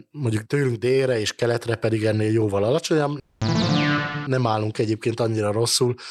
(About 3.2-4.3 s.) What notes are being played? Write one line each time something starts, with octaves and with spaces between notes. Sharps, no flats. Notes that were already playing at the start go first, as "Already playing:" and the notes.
A2
E3
A3
F3
D3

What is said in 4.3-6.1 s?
Nem állunk egyébként annyira rosszul